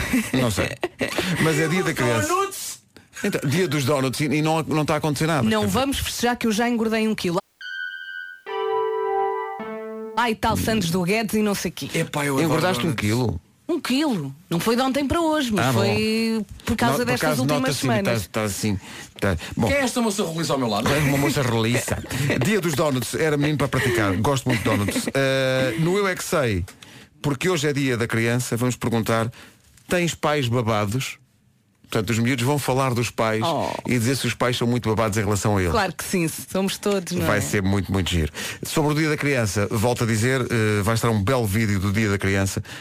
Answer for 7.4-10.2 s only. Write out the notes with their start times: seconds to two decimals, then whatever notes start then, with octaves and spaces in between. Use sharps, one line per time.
7.61 F#6 G6
8.46 G4 A4 B5
9.59 A3